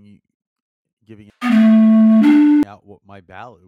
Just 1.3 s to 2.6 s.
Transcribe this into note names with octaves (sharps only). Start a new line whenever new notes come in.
B3
A3
D4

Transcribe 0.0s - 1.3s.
you giving